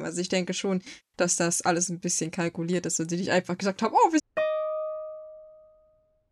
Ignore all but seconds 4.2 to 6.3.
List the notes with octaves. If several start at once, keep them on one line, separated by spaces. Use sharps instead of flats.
D#5 D6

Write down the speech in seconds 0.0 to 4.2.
Also ich denke schon, dass das alles ein bisschen kalkuliert ist und sie nicht einfach gesagt haben, oh, wir